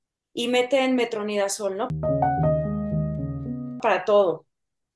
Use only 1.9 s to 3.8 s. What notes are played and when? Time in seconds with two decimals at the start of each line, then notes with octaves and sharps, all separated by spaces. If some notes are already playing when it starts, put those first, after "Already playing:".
Already playing: D#2
2.03 D#5
2.09 C#3
2.22 F#5
2.37 D#2
2.43 D#5
2.64 G#3
2.91 D#2
3.18 C#3
3.46 B3